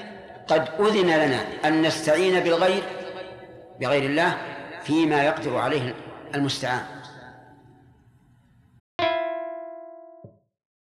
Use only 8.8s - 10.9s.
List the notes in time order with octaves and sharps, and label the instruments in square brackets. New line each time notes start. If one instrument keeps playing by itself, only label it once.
[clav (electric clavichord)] E4 F4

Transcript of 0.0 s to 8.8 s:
قد أذن لنا أن نستعين بالغير بغير الله فيما يقدر عليه المستعان.